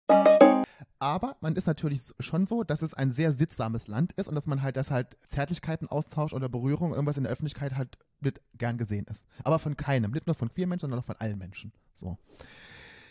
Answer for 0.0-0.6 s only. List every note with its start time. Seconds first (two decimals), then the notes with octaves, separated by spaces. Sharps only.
0.09 G3 C#4 D#5
0.26 D#5
0.41 G#3 C4 D#4 C#5